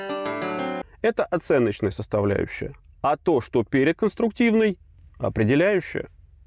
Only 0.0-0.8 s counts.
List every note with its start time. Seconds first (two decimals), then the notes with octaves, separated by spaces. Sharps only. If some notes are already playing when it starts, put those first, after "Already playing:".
Already playing: G3
0.09 D4
0.25 A2
0.42 F#3
0.59 C4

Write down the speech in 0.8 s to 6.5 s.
это оценочная составляющая, а то, что перед определяющая.